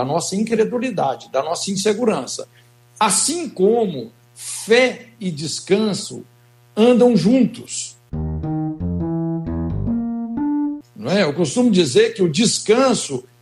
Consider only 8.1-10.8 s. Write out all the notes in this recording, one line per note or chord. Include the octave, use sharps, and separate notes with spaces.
D#2
D#3
F2
E3
E2
G1
A#3
D4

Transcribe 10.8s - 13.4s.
Não é? Eu costumo dizer que o descanso